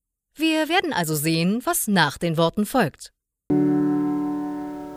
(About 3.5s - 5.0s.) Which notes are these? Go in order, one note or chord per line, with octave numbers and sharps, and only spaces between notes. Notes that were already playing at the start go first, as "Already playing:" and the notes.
Already playing: D3 F#3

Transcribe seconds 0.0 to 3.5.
Wir werden also sehen, was nach den Worten folgt.